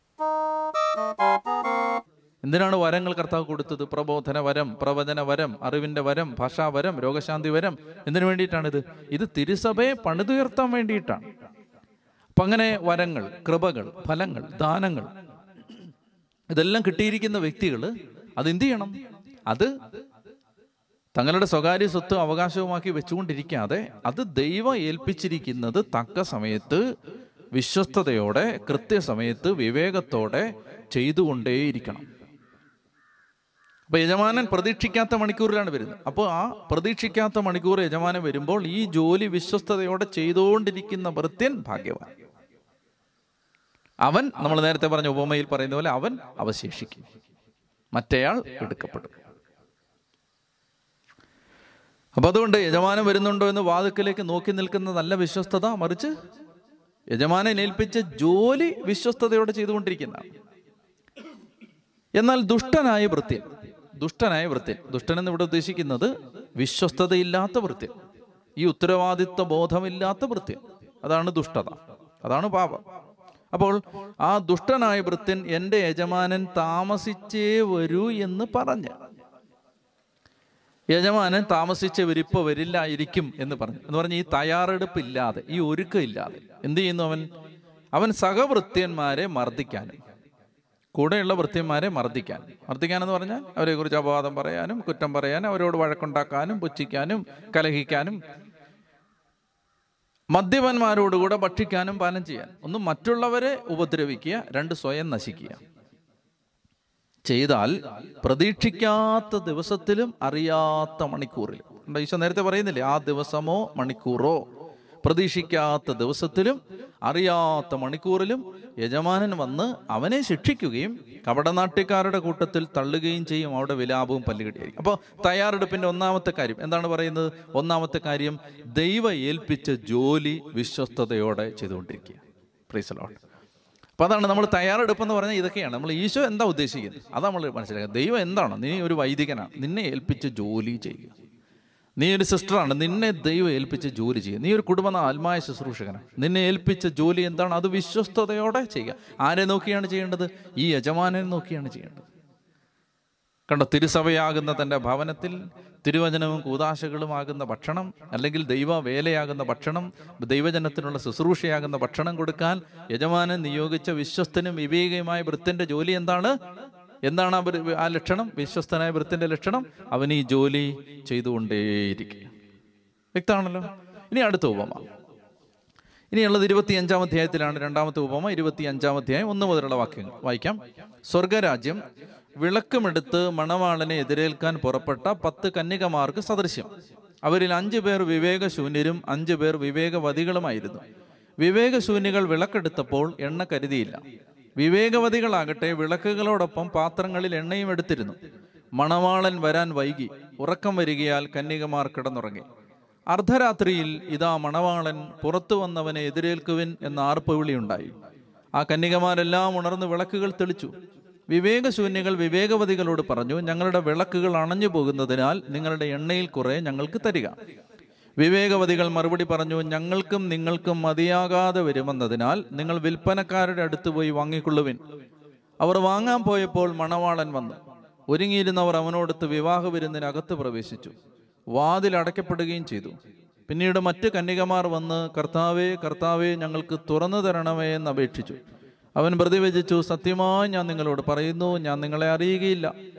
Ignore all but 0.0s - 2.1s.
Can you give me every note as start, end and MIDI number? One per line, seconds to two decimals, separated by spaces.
0.19 0.70 63
0.74 0.94 75
0.74 0.94 86
0.74 0.94 88
0.96 1.11 57
0.96 1.11 75
1.19 1.36 55
1.19 1.36 77
1.19 1.36 80
1.19 1.36 84
1.46 1.61 59
1.46 1.61 68
1.46 1.61 82
1.64 1.98 58
1.64 1.98 60
1.64 1.98 77
1.64 1.98 85